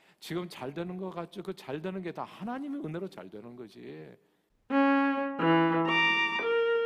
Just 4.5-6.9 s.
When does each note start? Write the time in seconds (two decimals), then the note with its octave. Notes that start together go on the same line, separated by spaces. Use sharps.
4.71 C#4
5.39 E3
5.87 A#5 D6
6.42 A#4